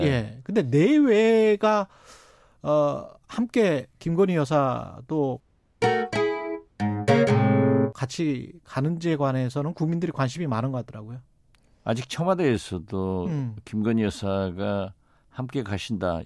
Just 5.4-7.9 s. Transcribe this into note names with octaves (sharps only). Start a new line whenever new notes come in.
A3 F#4 A#4
E4 G#4
G#2
C#3 A#3
A2 C3 G#3